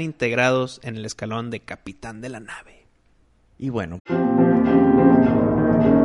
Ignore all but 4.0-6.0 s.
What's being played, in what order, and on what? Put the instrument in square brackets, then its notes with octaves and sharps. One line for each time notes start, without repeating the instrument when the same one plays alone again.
[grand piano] F3 C4 G4
A#2
F3 C4 G4
D#2
C#3 F3 C4 G4
D#2
C#3 F3 C4 G4
A#1
G#2 D#3
A#1
G#2 D#3
A#1
D#3 G#3 C#4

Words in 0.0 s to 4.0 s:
integrados en el escalón de capitán de la nave. Y bueno,